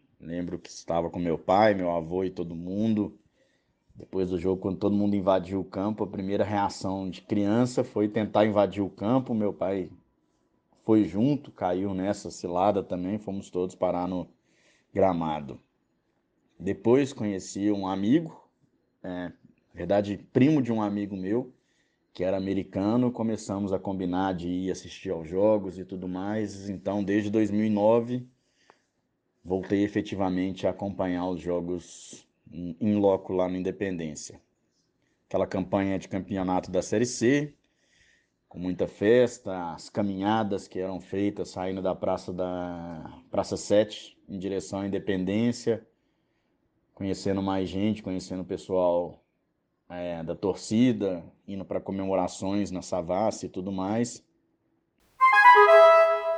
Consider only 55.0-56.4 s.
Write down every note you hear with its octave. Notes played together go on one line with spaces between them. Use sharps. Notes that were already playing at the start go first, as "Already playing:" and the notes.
C6
G#5
B5
G#4
E5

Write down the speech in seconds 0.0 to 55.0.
Lembro que estava com meu pai, meu avô e todo mundo. Depois do jogo, quando todo mundo invadiu o campo, a primeira reação de criança foi tentar invadir o campo. Meu pai foi junto, caiu nessa cilada também, fomos todos parar no gramado. Depois conheci um amigo, é, na verdade, primo de um amigo meu, que era americano, começamos a combinar de ir assistir aos jogos e tudo mais. Então, desde 2009, voltei efetivamente a acompanhar os jogos em loco lá no Independência. Aquela campanha de campeonato da Série C, com muita festa, as caminhadas que eram feitas saindo da Praça da Praça 7 em direção à Independência, conhecendo mais gente, conhecendo o pessoal é, da torcida, indo para comemorações na Savassi e tudo mais.